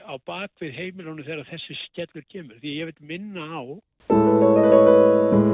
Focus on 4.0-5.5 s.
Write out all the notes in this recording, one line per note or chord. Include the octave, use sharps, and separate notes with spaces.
A2 G#3 A4
B4
C#5
D#5
B4
C#5
B4
A2 G#3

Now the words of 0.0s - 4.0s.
á bakvið heimilónu þegar þessi skellur kemur. Því ég veit minna á,